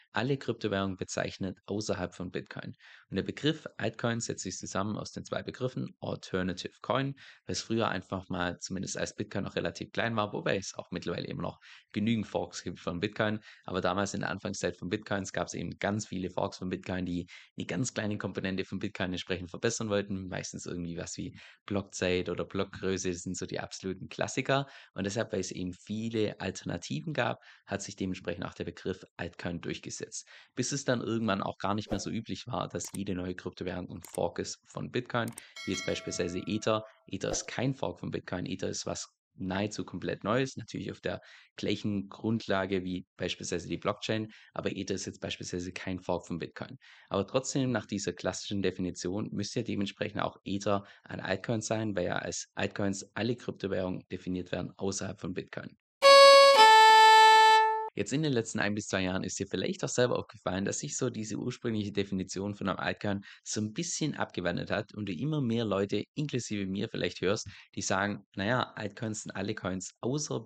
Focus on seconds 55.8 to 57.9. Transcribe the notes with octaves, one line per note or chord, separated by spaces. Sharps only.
C#5
A4